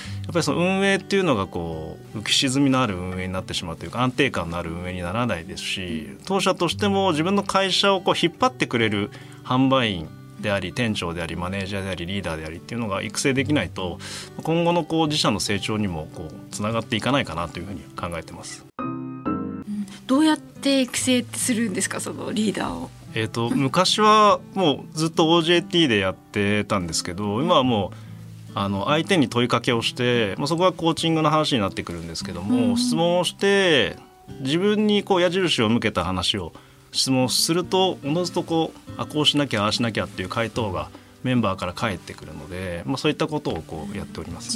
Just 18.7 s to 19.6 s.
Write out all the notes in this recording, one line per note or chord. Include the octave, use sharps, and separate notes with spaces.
C3 E3 C4 D#6
F#2 D#3 G#3 C4 E6